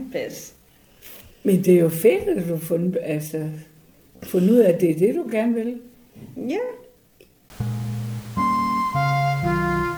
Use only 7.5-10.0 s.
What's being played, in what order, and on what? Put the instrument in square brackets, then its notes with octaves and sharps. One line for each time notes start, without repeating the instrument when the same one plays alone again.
[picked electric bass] A#2 G#3
[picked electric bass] G3 A#3 C#4 [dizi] C6
[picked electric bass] C#3 [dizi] F5
[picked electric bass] B1 D#3 F#3 [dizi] F4